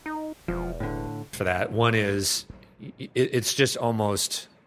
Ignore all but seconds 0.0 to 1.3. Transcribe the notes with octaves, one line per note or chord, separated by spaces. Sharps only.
D#4
E1 F3
A2 D3